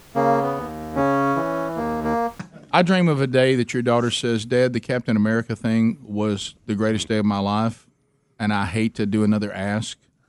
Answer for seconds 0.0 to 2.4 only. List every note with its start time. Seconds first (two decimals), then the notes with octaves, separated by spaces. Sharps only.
0.15 C#3 A#3
0.42 B3
0.56 D#2
0.96 C#3 C#4
1.36 E3
1.76 D#2 A#3
2.04 A#3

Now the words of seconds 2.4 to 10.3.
I dream of a day that your daughter says, Dad, the Captain America thing was the greatest day of my life, and I hate to do another ask.